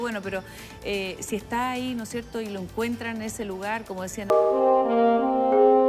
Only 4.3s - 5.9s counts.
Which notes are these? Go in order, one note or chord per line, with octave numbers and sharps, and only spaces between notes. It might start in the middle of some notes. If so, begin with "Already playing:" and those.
Already playing: G4 A#4 D#5 G#5 D6
C4
A#3
C4
G#4 C5 G5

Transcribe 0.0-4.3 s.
Bueno, pero eh, si está ahí, ¿no es cierto?, y lo encuentran en ese lugar, como decían